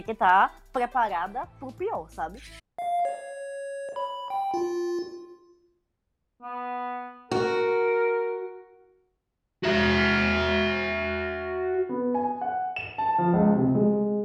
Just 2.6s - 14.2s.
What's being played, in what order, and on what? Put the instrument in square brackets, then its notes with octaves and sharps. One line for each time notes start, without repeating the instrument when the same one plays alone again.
[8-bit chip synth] F5
C#5
B5
G5
F4
[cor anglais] B3
[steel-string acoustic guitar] F#4 [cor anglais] A#4
[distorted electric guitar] F#4 E5
[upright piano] B3
G#5
F#5
E7
A5
F3
C#2
C3
G#3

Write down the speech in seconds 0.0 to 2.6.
que estar tá preparada pro pior, sabe?